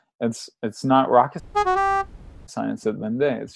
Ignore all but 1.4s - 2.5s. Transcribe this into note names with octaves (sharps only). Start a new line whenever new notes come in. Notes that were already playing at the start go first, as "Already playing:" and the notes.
G#4
F#4
G4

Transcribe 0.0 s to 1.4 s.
it's it's not rocket